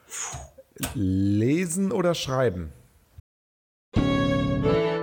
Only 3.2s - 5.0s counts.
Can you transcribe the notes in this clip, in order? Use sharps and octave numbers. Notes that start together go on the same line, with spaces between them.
D1 B1 C#4 C#5
E3 D4 A4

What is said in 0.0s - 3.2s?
Lesen oder schreiben?